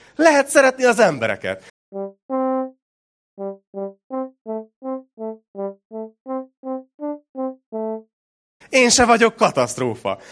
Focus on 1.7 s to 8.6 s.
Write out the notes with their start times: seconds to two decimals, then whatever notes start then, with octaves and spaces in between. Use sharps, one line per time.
1.94 G3
2.30 C4
3.39 G3
3.75 G3
4.11 C4
4.47 A3
4.84 C4
5.19 A3
5.56 G3
5.92 A3
6.28 C4
6.64 C4
7.01 D4
7.36 C4
7.73 A3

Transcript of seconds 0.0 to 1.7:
Lehet szeretni az embereket.